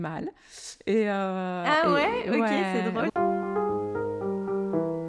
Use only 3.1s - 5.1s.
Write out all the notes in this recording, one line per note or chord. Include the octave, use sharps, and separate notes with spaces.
G3 F4
G3
G#4
G#2
G#2 A#4
G3
G3
E3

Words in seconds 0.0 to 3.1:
mal. Et, euh, ah ouais, ok, c'est drôle.